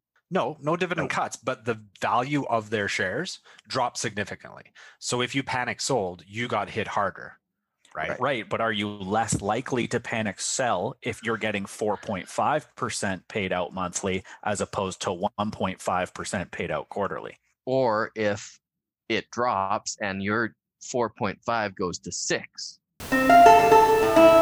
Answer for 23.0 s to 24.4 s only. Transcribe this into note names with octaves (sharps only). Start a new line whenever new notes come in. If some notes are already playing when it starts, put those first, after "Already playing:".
C4
F5
A4
G3
A4
A2
E4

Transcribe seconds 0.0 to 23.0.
No, no dividend No. cuts, but the value of their shares dropped significantly. So if you panic sold, you got hit harder, right? Right. But are you less likely to panic sell if you're getting 4.5% paid out monthly as opposed to 1.5% paid out quarterly? Or if it drops and your 4.5 goes to six,